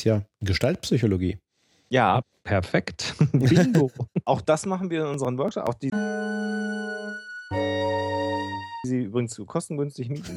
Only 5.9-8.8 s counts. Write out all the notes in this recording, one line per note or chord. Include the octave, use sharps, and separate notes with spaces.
G#3 A4 F#5 F#6
G2 A4 C#5 F#5 A#5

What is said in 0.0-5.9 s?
ja Gestaltpsychologie. Ja, Perfekt. Bingo. auch das machen wir in unseren Workshops, auch die